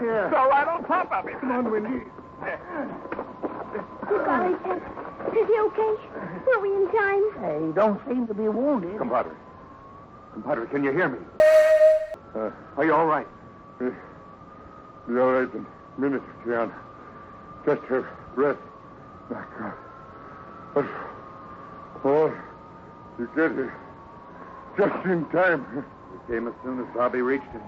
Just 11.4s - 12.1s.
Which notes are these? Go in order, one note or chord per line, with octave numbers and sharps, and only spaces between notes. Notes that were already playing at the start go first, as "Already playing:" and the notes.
Already playing: D#5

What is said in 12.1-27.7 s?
Uh, Are you all right? be, be all right in a minute, John. Just her breath back up. But, oh, you get here just in time. We came as soon as Bobby reached him.